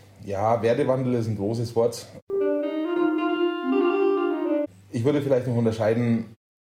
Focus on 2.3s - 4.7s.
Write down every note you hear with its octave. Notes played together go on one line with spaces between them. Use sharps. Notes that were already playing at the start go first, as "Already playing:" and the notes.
Already playing: G4
D4
D#4
D#4 F4
F4
F4
F4
C4
D4 G4
F4
G4
F4
D#4
D4